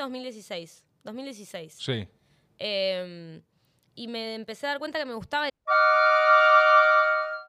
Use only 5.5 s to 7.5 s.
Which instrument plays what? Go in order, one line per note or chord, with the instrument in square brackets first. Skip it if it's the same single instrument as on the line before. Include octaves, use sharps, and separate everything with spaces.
[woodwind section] D#5 F#5 D6 F6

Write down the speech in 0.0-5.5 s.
2016. 2016. Sí. Eh, y me empecé a dar cuenta que me gustaba